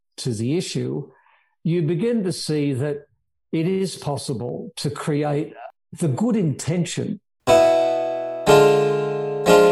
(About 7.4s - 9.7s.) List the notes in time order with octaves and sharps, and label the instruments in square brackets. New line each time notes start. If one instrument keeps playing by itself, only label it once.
[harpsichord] B2 B3 E4
D3 G#3 D4 F4
F3 G#3 D4 F4